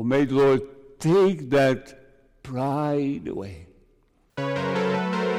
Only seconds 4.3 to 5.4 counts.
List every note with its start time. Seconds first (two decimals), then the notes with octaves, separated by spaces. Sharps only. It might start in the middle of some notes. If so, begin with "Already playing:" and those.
4.37 C#3 B4 C#5
4.56 F#2 A#4 C5
4.75 F#3 A4 B4
4.94 A3 A4 B4
5.13 A3 A#4 C5